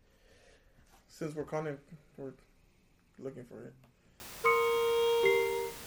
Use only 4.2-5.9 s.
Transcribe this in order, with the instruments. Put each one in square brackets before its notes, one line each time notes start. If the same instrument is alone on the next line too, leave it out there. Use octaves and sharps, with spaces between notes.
[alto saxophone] A#4 [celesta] C6 D#6 C#7
[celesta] G4 C7